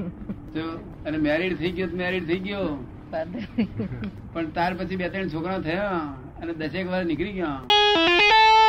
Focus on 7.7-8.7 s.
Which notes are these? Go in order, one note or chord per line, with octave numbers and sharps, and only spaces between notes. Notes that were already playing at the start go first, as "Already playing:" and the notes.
Already playing: G#4
E4
F4
G#4
A4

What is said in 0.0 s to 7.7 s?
અને મેરિડ થઈ ગયો મેરિડ થઈ ગયો. પણ ત્યાર પછી બે ત્રણ છોકરા થયા અને દસેક વાર નીકળી ગયા.